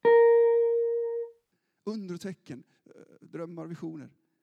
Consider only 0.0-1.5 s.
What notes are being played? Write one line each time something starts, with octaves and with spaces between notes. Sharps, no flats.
A#4